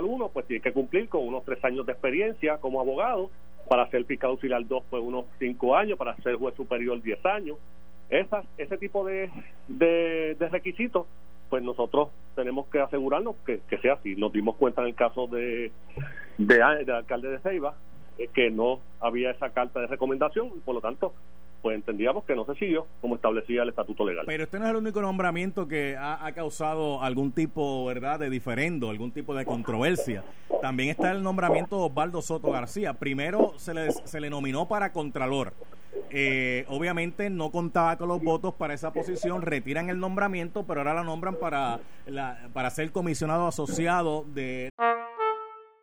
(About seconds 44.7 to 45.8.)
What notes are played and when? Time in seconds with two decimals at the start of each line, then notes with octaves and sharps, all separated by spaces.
44.80 A#3
45.19 A4